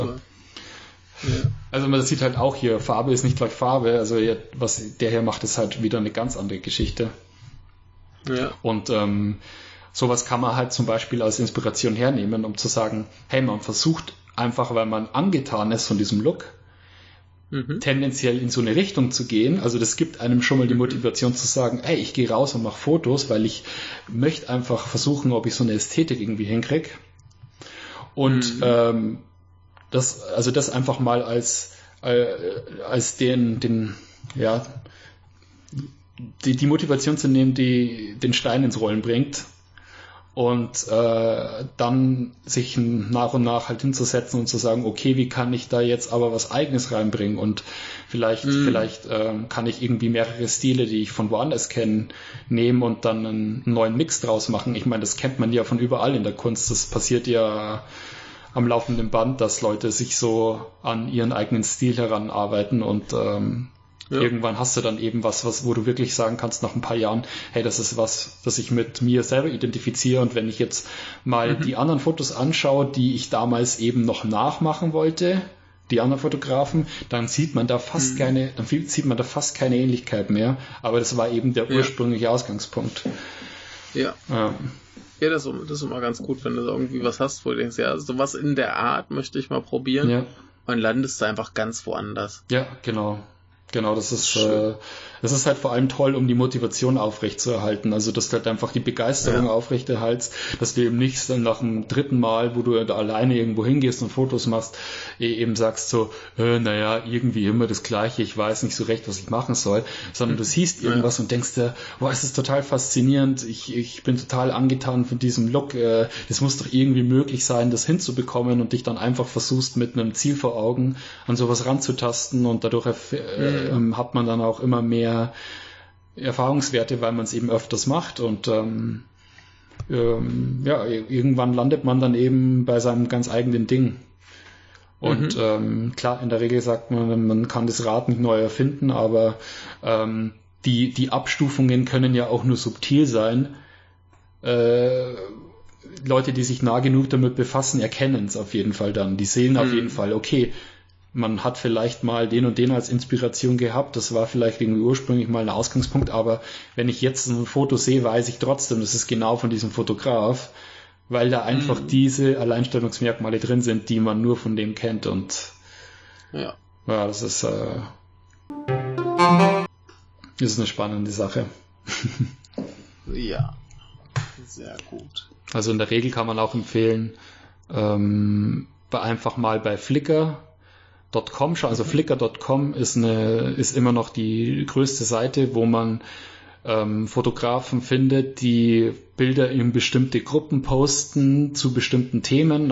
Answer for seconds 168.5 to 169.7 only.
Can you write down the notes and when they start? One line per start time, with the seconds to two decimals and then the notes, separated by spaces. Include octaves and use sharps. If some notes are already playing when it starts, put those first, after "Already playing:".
Already playing: D4
168.68 C3
168.98 F4
169.18 F3
169.29 F3
169.39 G3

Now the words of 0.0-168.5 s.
super. Ja. Also man sieht halt auch hier, Farbe ist nicht gleich Farbe. Also was der hier macht, ist halt wieder eine ganz andere Geschichte. Ja. Und ähm, sowas kann man halt zum Beispiel als Inspiration hernehmen, um zu sagen, hey, man versucht einfach, weil man angetan ist von diesem Look, mhm. tendenziell in so eine Richtung zu gehen. Also das gibt einem schon mal die. Motivation zu sagen, hey, ich gehe raus und mache Fotos, weil ich möchte einfach versuchen, ob ich so eine Ästhetik irgendwie hinkriege. Und mhm. ähm, das, also das einfach mal als, äh, als den, den, ja, die, die Motivation zu nehmen, die den Stein ins Rollen bringt und äh, dann sich nach und nach halt hinzusetzen und zu sagen, okay, wie kann ich da jetzt aber was eigenes reinbringen und vielleicht, mm. vielleicht äh, kann ich irgendwie mehrere Stile, die ich von woanders kenne, nehmen und dann einen neuen Mix draus machen. Ich meine, das kennt man ja von überall in der Kunst. Das passiert ja am laufenden Band, dass Leute sich so an ihren eigenen Stil heranarbeiten und ähm, ja. irgendwann hast du dann eben was, was, wo du wirklich sagen kannst nach ein paar Jahren, hey, das ist was, das ich mit mir selber identifiziere und wenn ich jetzt mal mhm. die anderen Fotos anschaue, die ich damals eben noch nachmachen wollte, die anderen Fotografen, dann sieht man da fast mhm. keine, dann sieht man da fast keine Ähnlichkeit mehr, aber das war eben der ursprüngliche ja. Ausgangspunkt. Ja. Ähm, ja, das, das ist immer ganz gut, wenn du irgendwie was hast, wo du denkst, ja, sowas in der Art möchte ich mal probieren. Ja. Und landest du einfach ganz woanders. Ja, genau. Genau, das ist, äh, das ist halt vor allem toll, um die Motivation aufrechtzuerhalten. Also, dass du halt einfach die Begeisterung ja. aufrechterhaltst, dass du eben nicht dann nach dem dritten Mal, wo du da alleine irgendwo hingehst und Fotos machst, eh eben sagst so, äh, naja, irgendwie immer das Gleiche, ich weiß nicht so recht, was ich machen soll, sondern du siehst irgendwas ja. und denkst dir, boah, es ist total faszinierend, ich, ich bin total angetan von diesem Look, äh, das muss doch irgendwie möglich sein, das hinzubekommen und dich dann einfach versuchst mit einem Ziel vor Augen an sowas ranzutasten und dadurch äh, ähm, hat man dann auch immer mehr Erfahrungswerte, weil man es eben öfters macht und ähm, ähm, ja, irgendwann landet man dann eben bei seinem ganz eigenen Ding. Und mhm. ähm, klar, in der Regel sagt man, man kann das Rad nicht neu erfinden, aber ähm, die, die Abstufungen können ja auch nur subtil sein. Äh, Leute, die sich nah genug damit befassen, erkennen es auf jeden Fall dann. Die sehen mhm. auf jeden Fall, okay, man hat vielleicht mal den und den als Inspiration gehabt, das war vielleicht irgendwie ursprünglich mal ein Ausgangspunkt, aber wenn ich jetzt ein Foto sehe, weiß ich trotzdem, das ist genau von diesem Fotograf, weil da einfach mhm. diese Alleinstellungsmerkmale drin sind, die man nur von dem kennt und ja, ja das ist, äh,